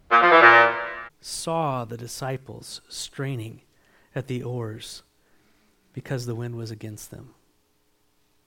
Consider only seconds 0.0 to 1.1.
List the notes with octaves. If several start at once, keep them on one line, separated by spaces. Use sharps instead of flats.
A#2
F3
E3
A#2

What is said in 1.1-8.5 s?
saw the disciples straining at the oars because the wind was against them.